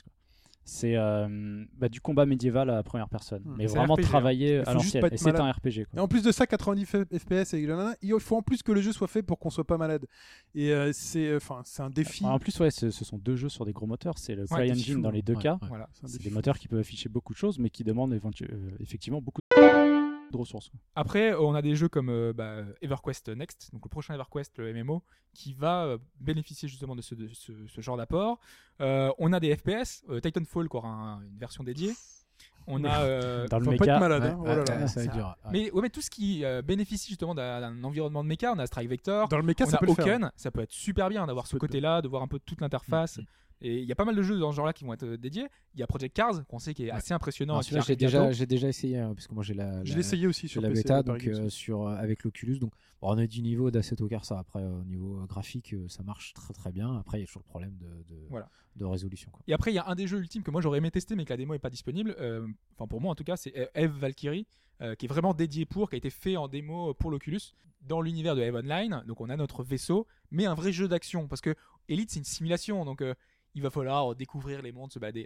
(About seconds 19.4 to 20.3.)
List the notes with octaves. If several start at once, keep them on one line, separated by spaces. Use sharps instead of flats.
B4
D4
F#5
D4